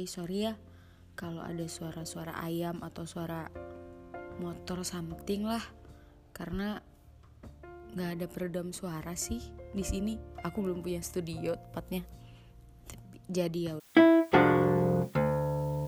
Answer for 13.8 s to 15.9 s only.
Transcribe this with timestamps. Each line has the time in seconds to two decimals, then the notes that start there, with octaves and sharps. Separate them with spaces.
13.97 E4
14.33 C2 F2 F3 G#3 D4 F#4
15.15 D2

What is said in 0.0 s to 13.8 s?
sorry ya kalau ada suara-suara ayam atau suara motor something lah karena nggak ada peredam suara sih di sini. Aku belum punya studio tepatnya. Jadi ya